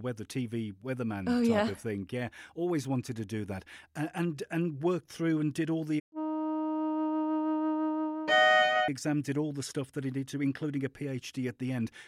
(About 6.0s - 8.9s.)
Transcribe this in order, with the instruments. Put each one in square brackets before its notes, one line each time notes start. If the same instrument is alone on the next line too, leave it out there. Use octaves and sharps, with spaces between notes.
[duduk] D#4
[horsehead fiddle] D#5 F#5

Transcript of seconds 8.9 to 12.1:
exams, did all the stuff that he did to, including a PhD at the end,